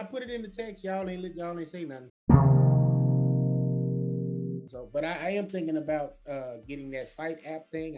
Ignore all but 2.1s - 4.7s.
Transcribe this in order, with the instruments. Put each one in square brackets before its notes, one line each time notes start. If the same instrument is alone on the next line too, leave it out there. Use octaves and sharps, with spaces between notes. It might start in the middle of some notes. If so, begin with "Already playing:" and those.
[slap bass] C3 D#3 F3 A#3